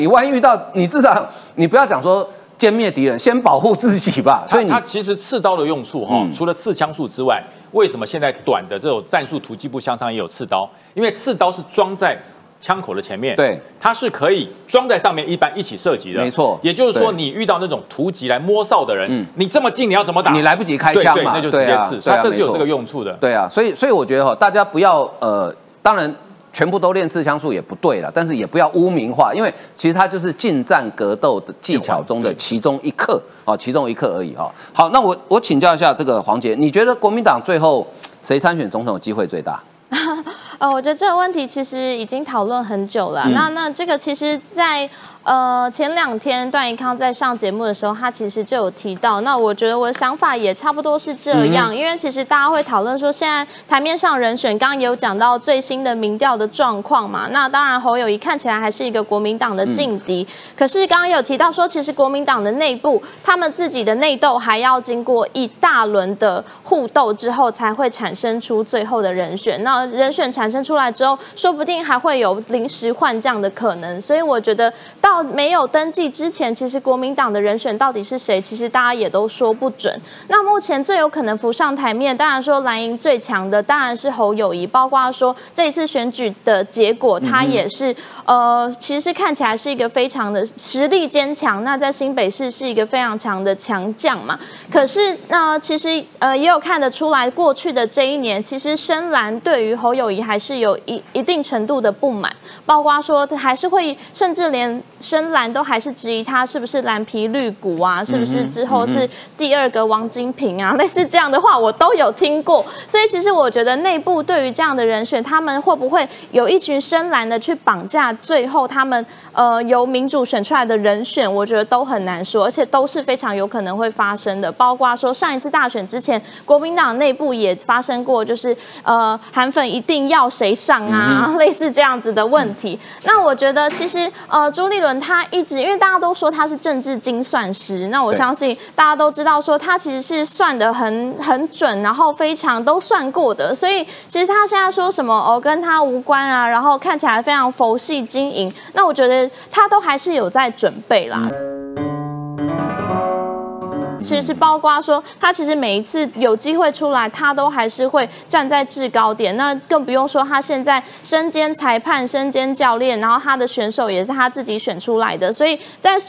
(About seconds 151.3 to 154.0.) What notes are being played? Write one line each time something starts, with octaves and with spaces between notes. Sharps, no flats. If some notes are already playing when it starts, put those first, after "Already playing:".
Already playing: C#3
D3
D3
E3
B3 D4
B3 D4
G#3 B3
F#3 A3
F#3
D3
C#3